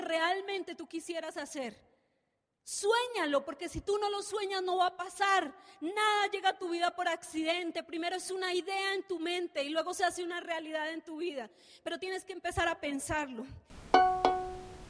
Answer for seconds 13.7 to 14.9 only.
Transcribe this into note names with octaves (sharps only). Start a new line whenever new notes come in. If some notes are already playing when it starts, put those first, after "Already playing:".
F#4 F#5
F#4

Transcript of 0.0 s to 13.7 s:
realmente tú quisieras hacer? Suéñalo, porque si tú no lo sueñas no va a pasar. Nada llega a tu vida por accidente. Primero es una idea en tu mente y luego se hace una realidad en tu vida. Pero tienes que empezar a pensarlo.